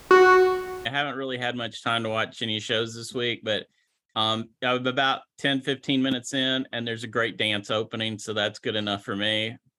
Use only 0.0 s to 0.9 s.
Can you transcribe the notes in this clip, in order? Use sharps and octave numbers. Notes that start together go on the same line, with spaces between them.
F#4